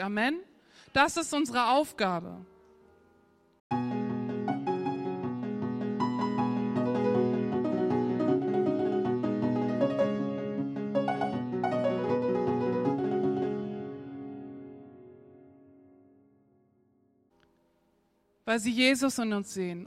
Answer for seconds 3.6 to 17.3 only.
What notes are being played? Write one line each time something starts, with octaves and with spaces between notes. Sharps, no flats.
B2 G#5
G#3
B2
G#3
C#3 F#5
F#3 G#5
C#3 G#5
F#3
B2
G#3
B2
G#3
B2 B5
G#3 B5
B2 G#5
G#3
B2 D#5
B4
G#3 G#4
B4
B2 F#4
G#3
B2 F#4
D#4
F#3
F#4
B2 G#4
F#3
D#4
C#3 F#4
F#4
G#3
F#4
C#3 D#4
F#4
G#3
F#4
B2 F#4
G#3 D#4
B2 D#4
G#4
G#3
D#5
C#3 C#5
D#5
G#3 C#5
C#3
G#3
C#3
G#3
C#3 C#5
F#5
G#3
F#5
B2
F#3
F#5
B2 D#5
C#5
F#3
B4
G#4
B2 B4
B4
F#3
G#4
B2 G#4
B4
F#3
B4
C#3 G#4
F#4
G#3
F#4
C#3 F#4
F#4
G#3